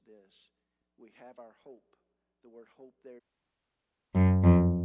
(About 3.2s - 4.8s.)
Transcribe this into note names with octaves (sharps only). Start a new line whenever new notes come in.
F#2
F2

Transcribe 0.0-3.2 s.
this we have our hope. The word hope there